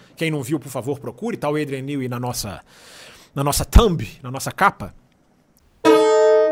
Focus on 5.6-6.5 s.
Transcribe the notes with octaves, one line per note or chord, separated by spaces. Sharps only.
D#4 A4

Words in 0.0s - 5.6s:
Quem não viu, por favor, procure. Tá o Adrian Newey na nossa, na nossa thumb, na nossa capa.